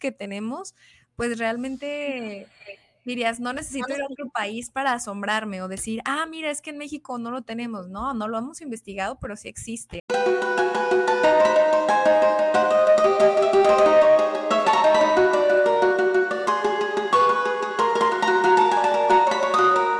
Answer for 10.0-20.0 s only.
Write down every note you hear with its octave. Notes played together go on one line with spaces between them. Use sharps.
B4 G5
F#4
B4
F#4 G#5
B4 G#5
F#4
B4 A5
D#4 A#5
C5
B5
D#4
C5
C5 G#5
D#4
C5
D#4
C5 F#5
D#5
D#5
D#5
G4
G4 D#5
G4
E5
G4
D#5
C5
D#5
D#4
C#5
G#4
G#4
C#5 E5
C#5 A5
A#5
D#4
B5
D#4
F#4
D5
F#4
A#4
F#4
F#4
F#4
D5
G#4 C6
G#4
G#4
G#4
B4 C#6
B4
G#4
G#4
A#4 C6
A#4
C6
F#4
A#5
F#4
F#4 A#5
A#4 A5
G#5
D5
A5
A#4
F#4 A#5
C#5 B5
C#5
F#4 D#6
A#4